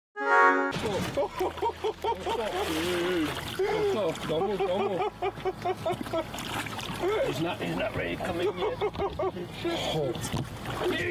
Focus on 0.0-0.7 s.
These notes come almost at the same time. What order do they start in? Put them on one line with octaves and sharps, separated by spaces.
G#4 C#4 A#4 F#4